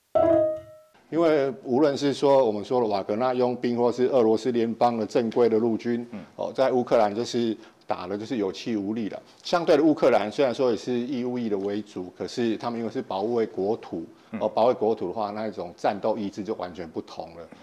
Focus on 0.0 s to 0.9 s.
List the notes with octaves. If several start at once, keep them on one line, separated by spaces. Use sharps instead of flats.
E5
E4
D#5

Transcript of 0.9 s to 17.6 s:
因为无论是说我们说的瓦格纳佣兵，或是俄罗斯联邦的正规的陆军，哦，在乌克兰就是打的就是有气无力了。相对的，乌克兰虽然说也是义务役的为主，可是他们因为是保卫国土，哦，保卫国土的话，那一种战斗意志就完全不同了。